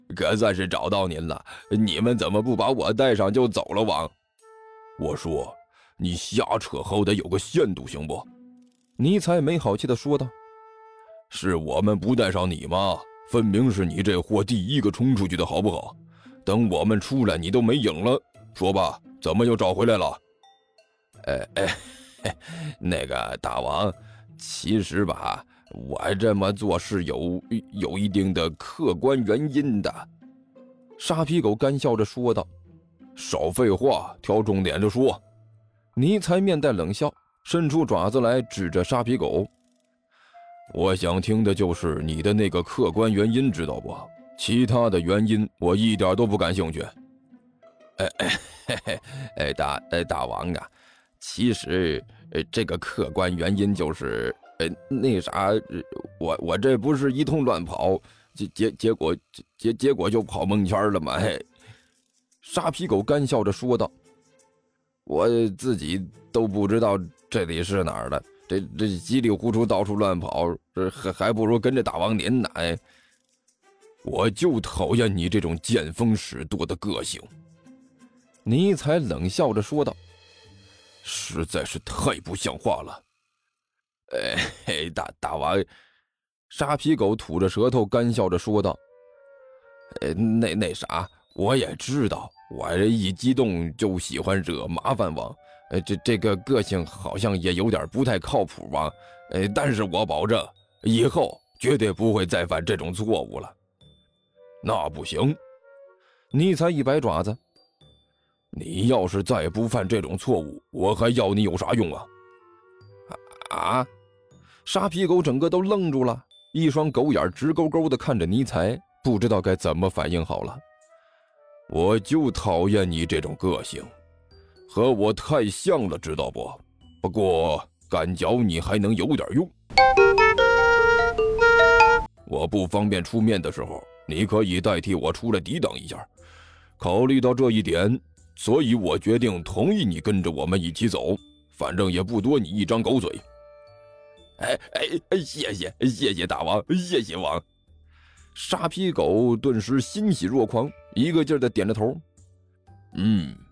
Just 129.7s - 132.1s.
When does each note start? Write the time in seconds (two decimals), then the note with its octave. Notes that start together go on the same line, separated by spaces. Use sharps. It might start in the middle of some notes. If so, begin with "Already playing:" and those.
129.77 C5 G5
129.97 G4 A#4
130.18 A4 A#5
130.38 A#4 C5
130.58 G5
130.78 A4
130.99 F5
131.18 A4
131.39 A#4 A#5
131.59 E5
131.80 A5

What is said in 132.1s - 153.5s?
我不方便出面的时候，你可以代替我出来抵挡一下。考虑到这一点，所以我决定同意你跟着我们一起走，反正也不多你一张狗嘴。哎哎，谢谢谢谢大王，谢谢王。沙皮狗顿时欣喜若狂，一个劲儿的点着头。嗯，